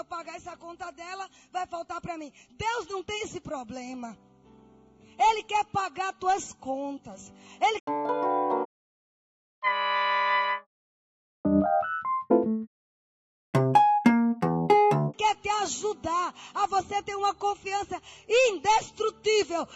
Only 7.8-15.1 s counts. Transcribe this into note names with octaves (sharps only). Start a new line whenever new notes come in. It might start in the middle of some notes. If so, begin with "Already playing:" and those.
D3
B4 F5
F#4 G5
F#3 A#3
G#3 D5 B5
E2 G3 D4 D#5
D#5 F5 G5
E6 F#6
C6
A3 C4 E4 F4 A4 B4
A3
C3
G#5
A#3
E2
G#4
D2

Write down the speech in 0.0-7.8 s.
eu pagar essa conta dela, vai faltar para mim. Deus não tem esse problema. Ele quer pagar tuas contas. Ele